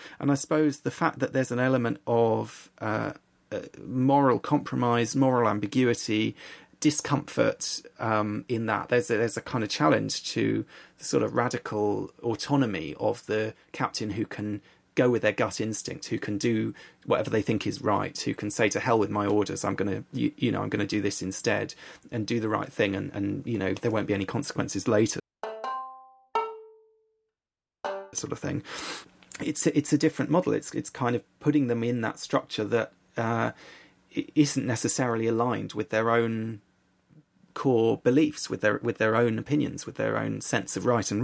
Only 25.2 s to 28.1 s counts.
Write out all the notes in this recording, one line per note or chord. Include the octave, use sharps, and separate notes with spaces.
A3
C4
A4 A#5
G3 D4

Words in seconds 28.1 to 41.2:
sort of thing. It's a, it's a different model. It's it's kind of putting them in that structure that. Uh, isn't necessarily aligned with their own core beliefs, with their with their own opinions, with their own sense of right and